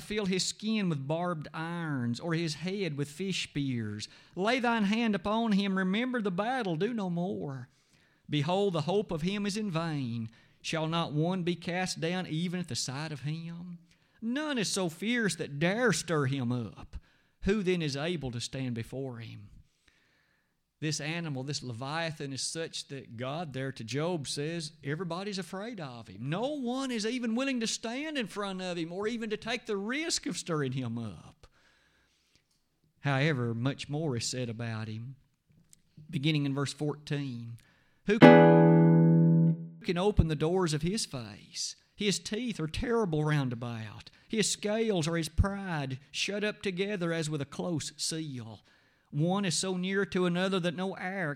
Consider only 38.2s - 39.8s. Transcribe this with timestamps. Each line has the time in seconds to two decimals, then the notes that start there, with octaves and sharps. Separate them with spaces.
38.22 E3 B3 D4 G#4